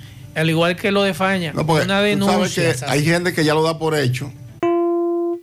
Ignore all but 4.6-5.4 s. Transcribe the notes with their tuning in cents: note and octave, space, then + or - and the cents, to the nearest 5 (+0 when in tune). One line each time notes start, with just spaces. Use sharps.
F4 -30